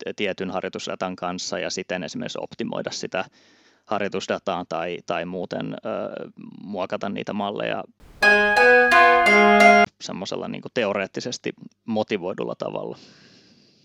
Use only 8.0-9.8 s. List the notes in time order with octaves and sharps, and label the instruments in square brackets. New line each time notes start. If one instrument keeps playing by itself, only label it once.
[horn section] G#3 [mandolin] G#5
[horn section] B3 [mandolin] G#5
[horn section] B3 [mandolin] F4
[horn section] G#3 [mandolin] F5
[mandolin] F5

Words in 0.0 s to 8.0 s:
tietyn harjoitusdatan kanssa ja siten esimerkiksi optimoida sitä harjoitusdataa tai, tai muuten ö, muokata niitä malleja